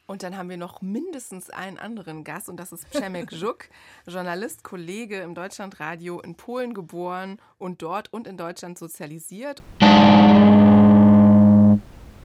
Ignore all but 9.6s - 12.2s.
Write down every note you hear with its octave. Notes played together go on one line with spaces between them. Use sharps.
G#2 D4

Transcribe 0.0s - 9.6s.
Und dann haben wir noch mindestens einen anderen Gast und das ist Przemek Żuk, Journalist, Kollege im Deutschlandradio in Polen geboren und dort und in Deutschland sozialisiert.